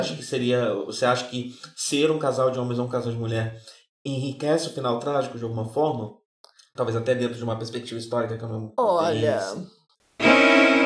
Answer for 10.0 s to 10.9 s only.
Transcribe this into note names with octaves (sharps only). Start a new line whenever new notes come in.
C4 C#4 D#4 E4 A#4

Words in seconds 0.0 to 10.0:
acha que seria. Você acha que ser um casal de homens ou um casal de mulher enriquece o final trágico de alguma forma? Talvez até dentro de uma perspectiva histórica que eu não Olha, pense.